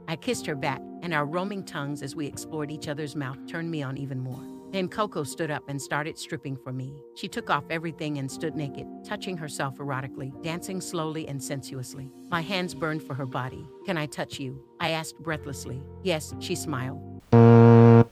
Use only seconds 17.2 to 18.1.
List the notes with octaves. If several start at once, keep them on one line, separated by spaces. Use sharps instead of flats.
A#2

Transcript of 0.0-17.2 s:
I kissed her back, and our roaming tongues as we explored each other's mouth turned me on even more. Then Coco stood up and started stripping for me. She took off everything and stood naked, touching herself erotically, dancing slowly and sensuously. My hands burned for her body. Can I touch you? I asked breathlessly. Yes, she smiled.